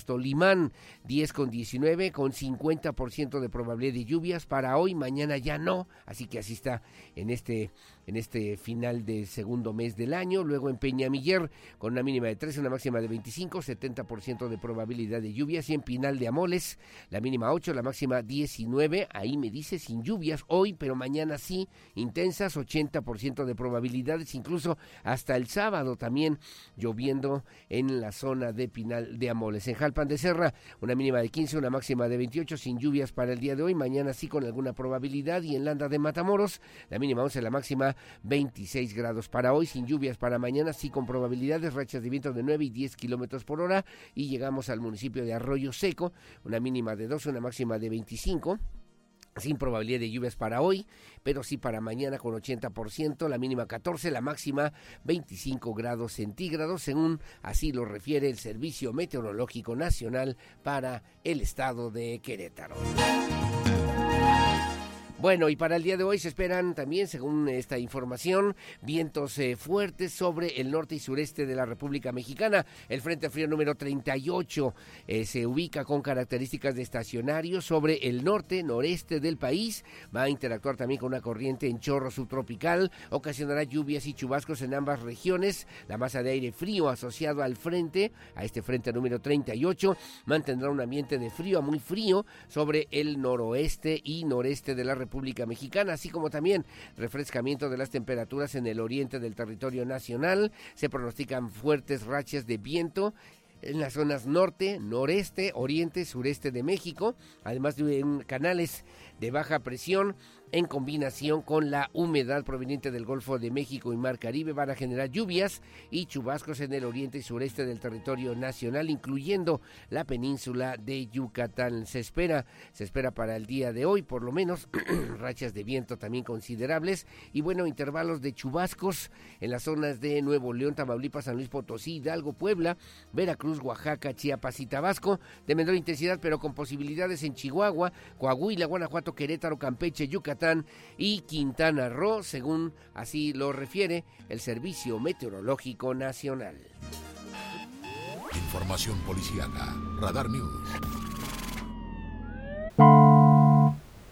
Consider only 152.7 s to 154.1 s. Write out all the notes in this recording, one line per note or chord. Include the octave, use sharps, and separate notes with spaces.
D3 A3 F5 F#5 B5 C6